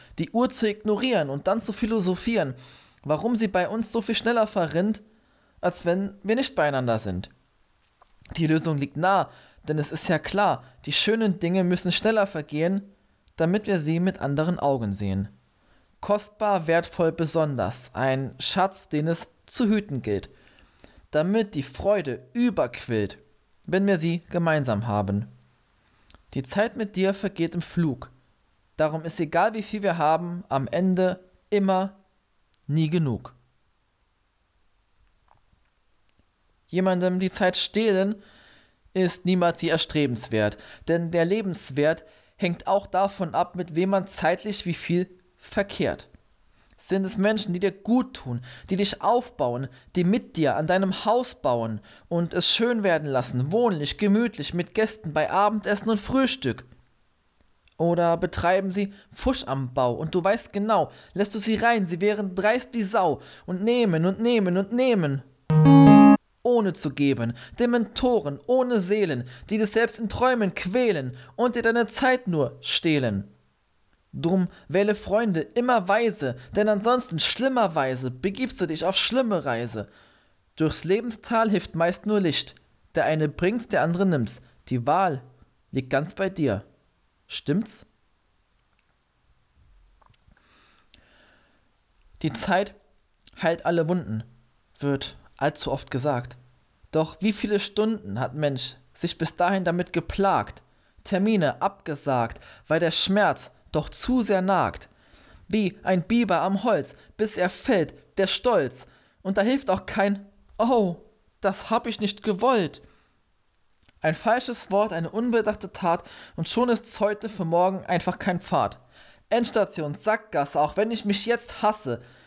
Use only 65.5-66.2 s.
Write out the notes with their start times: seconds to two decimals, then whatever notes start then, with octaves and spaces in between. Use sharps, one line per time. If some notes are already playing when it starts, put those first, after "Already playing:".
Already playing: D#3
65.65 C#4
65.87 G#3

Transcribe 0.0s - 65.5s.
die Uhr zu ignorieren und dann zu philosophieren, warum sie bei uns so viel schneller verrinnt, als wenn wir nicht beieinander sind. Die Lösung liegt nah, denn es ist ja klar, die schönen Dinge müssen schneller vergehen, damit wir sie mit anderen Augen sehen. Kostbar, wertvoll, besonders, ein Schatz, den es zu hüten gilt, damit die Freude überquillt, wenn wir sie gemeinsam haben. Die Zeit mit dir vergeht im Flug, darum ist egal wie viel wir haben, am Ende immer nie genug. Jemandem die Zeit stehlen ist niemals je erstrebenswert, denn der Lebenswert hängt auch davon ab, mit wem man zeitlich wie viel verkehrt. Sind es Menschen, die dir gut tun, die dich aufbauen, die mit dir an deinem Haus bauen und es schön werden lassen, wohnlich, gemütlich, mit Gästen bei Abendessen und Frühstück? Oder betreiben sie Fusch am Bau und du weißt genau, lässt du sie rein, sie wären dreist wie Sau und nehmen und nehmen und nehmen